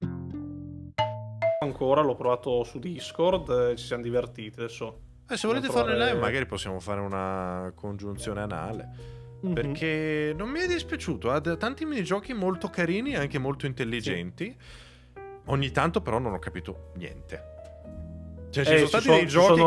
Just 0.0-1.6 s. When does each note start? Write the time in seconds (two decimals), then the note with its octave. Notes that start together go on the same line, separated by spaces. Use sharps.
0.02 F2 C3 F3
0.30 F1 D4
0.98 A2 D#5 A5
1.42 E5